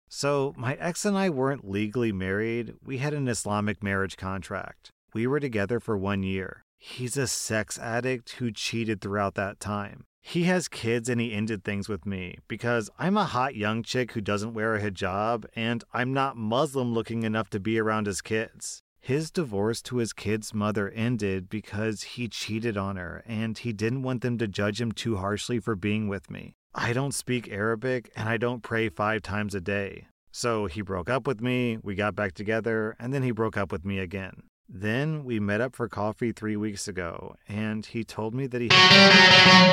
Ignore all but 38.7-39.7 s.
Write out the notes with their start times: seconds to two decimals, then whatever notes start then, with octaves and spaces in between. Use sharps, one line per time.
38.71 F#3
38.91 G3
39.11 F#3
39.31 F#3
39.46 F#3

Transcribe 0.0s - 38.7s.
So, my ex and I weren't legally married, we had an Islamic marriage contract. We were together for one year. He's a sex addict who cheated throughout that time. He has kids and he ended things with me because I'm a hot young chick who doesn't wear a hijab and I'm not Muslim looking enough to be around his kids. His divorce to his kid's mother ended because he cheated on her and he didn't want them to judge him too harshly for being with me. I don't speak Arabic and I don't pray five times a day. So he broke up with me, we got back together, and then he broke up with me again. Then we met up for coffee three weeks ago, and he told me that he